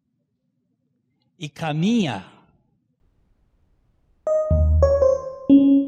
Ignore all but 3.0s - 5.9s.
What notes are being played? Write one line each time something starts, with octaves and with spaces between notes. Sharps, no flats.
D#5
D#2
C#5
C5
C#4